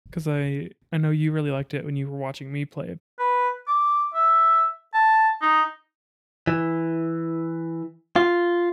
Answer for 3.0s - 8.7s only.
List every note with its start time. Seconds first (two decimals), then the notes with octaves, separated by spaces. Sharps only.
3.19 B4
3.67 D6
4.14 E5
4.94 A5
5.42 D#4
6.47 E3
8.16 F4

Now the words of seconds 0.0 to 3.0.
because I I know you really liked it when you were watching me play it,